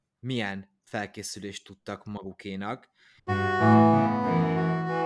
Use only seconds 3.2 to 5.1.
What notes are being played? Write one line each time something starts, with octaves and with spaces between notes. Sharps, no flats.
G2 F#4
A2 E3
C#3 B3
F#2 E3
F#4
E3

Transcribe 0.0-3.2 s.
milyen felkészülést tudtak magukénak.